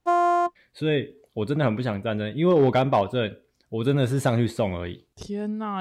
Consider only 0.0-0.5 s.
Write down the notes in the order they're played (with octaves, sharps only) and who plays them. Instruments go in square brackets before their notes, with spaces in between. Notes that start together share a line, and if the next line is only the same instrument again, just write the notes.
[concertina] F4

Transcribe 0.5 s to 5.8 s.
所以我真的很不想战争，因为我敢保证，我真的是上去送而已。天哪！